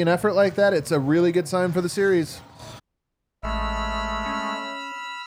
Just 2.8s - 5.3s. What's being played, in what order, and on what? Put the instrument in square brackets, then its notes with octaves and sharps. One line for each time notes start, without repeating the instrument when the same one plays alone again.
[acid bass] A1 [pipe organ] G#3 A3 [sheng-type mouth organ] B5 E6 F6
[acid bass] C#4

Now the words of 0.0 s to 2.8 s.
and effort like that. It's a really good sign for the series.